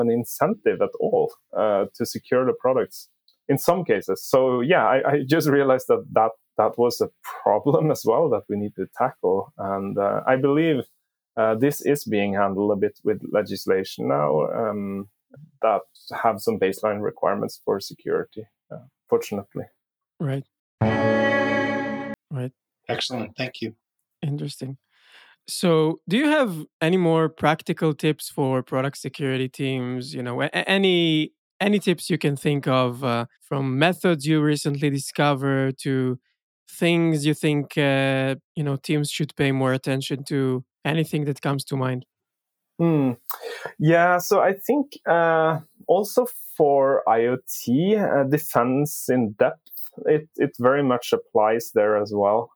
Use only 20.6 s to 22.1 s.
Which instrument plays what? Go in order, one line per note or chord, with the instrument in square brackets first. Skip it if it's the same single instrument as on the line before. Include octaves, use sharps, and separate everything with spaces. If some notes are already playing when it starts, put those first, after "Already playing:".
[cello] D2 C#4 [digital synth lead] A2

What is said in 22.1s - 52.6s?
right. Excellent, thank you. Interesting. So, do you have any more practical tips for product security teams? You know, any any tips you can think of uh, from methods you recently discovered to things you think uh, you know teams should pay more attention to? Anything that comes to mind? Hmm. Yeah, so I think uh, also for IoT uh, defense in depth, it it very much applies there as well,